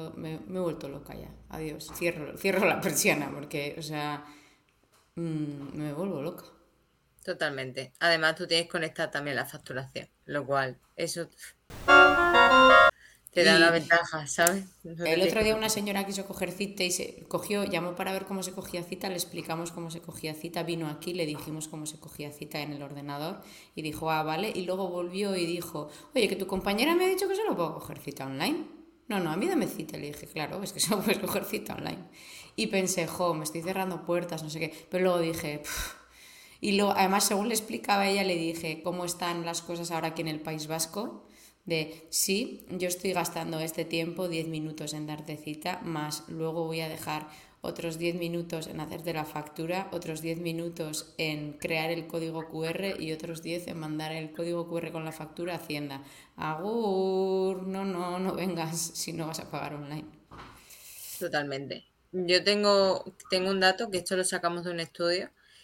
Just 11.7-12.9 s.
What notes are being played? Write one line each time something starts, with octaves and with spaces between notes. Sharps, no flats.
D4 F#4 C#5 F5 F6
D4
F4
B3 C#5 F5 A#5
C4 C5 F6
C#5 D#5 F5